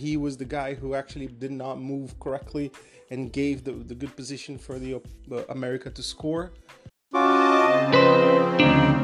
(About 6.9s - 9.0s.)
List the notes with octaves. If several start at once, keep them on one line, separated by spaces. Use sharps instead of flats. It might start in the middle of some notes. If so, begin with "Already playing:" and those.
C#4 F4 F#4 D#5 A5 D6
C#3 C4 D#5
F3 B4 C5 D#5
D2 D4 D#4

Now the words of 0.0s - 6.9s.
he was the guy who actually did not move correctly and gave the, the good position for the uh, America to score.